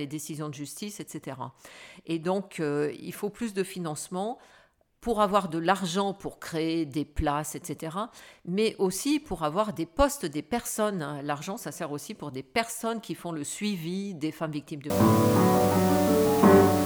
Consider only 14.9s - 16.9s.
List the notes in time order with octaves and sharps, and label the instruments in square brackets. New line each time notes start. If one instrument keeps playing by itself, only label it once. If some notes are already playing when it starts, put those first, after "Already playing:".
Already playing: [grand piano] G2 F#3 B3
[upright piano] A2 [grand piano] D3
[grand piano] B3
F#3
G2
F#3
D4
A3
C#3
[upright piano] G2 [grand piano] F#3
[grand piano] D4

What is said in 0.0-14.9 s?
les décisions de justice, etc. Et donc, il faut plus de financement pour avoir de l'argent pour créer des places, etc., mais aussi pour avoir des postes des personnes. L'argent, ça sert aussi pour des personnes qui font le suivi des femmes victimes de